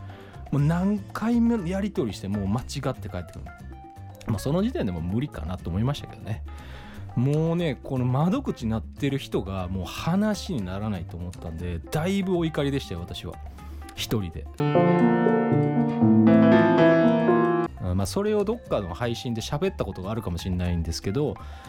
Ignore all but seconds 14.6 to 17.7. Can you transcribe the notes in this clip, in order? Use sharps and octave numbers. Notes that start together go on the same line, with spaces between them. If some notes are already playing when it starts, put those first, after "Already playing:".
Already playing: D3 A4
F3
A#3
A4
D3
A#3
A2
E3 C4
E3
F3 C4
E3 E4
A#3
F4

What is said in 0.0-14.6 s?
もう何回目やり取りしてもう間違って帰ってくるまあその時点でも無理かなと思いましたけどね。もうねこの窓口になってる人がもう話にならないと思ったんでだいぶお怒りでしたよ私は。一人で、